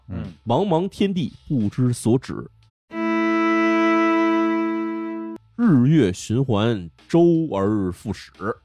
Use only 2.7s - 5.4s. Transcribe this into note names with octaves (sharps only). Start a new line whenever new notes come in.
A3 E4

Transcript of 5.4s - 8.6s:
日月循环，周而复始。